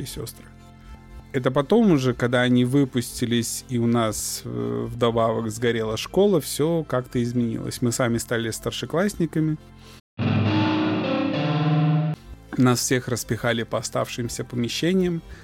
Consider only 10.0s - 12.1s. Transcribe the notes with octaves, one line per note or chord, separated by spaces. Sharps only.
G#2 B2 D3 G3 A3
A2 F#3 D4 D#4 A5
C#4 C5
D#3 D4 D5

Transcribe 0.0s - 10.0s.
и сестры. Это потом уже, когда они выпустились, и у нас э, вдобавок сгорела школа, все как-то изменилось. Мы сами стали старшеклассниками,